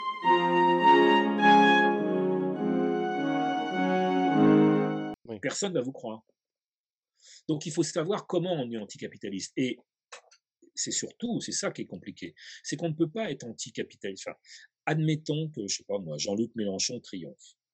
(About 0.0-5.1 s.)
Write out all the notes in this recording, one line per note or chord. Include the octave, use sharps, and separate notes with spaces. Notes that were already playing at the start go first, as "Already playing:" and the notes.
Already playing: C6
F3 C4 A#5
A#5
F3 G#3 C#4 A#5
F3 G#3 C#4 G#5
D#3 F#3 C#4
F3 G#3 C4 F#5
D#3 A#3 C#4
F#3 C#4
D#3 G#3 C4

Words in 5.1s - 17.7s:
personne ne va vous croire. Donc il faut savoir comment on est anticapitaliste. Et c'est surtout, c'est ça qui est compliqué, c'est qu'on ne peut pas être anticapitaliste. Enfin, admettons que, je sais pas moi, Jean-Luc Mélenchon triomphe